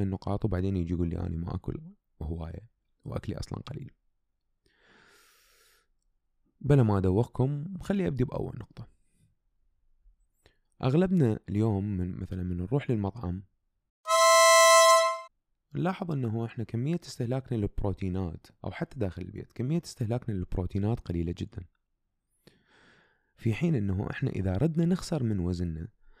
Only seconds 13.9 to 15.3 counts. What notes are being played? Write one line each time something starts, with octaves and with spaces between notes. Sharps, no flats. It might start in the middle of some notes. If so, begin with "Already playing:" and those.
E5 C6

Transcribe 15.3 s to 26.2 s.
نلاحظ انه إحنا كمية استهلاكنا للبروتينات أو حتى داخل البيت كمية استهلاكنا للبروتينات قليلة جدا. في حين انه إحنا اذا ردنا نخسر من وزننا